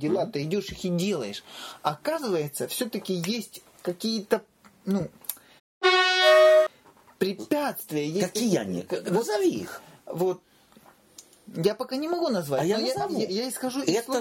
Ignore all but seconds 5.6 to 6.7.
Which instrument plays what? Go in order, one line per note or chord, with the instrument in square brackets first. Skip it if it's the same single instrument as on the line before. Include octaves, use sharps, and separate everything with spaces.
[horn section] F#4
[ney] D#5